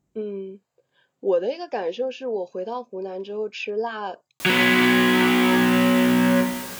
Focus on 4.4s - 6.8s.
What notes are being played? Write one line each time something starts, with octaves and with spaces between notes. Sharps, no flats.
F#3 B3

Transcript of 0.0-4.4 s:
嗯，我的一个感受是我回到湖南之后吃辣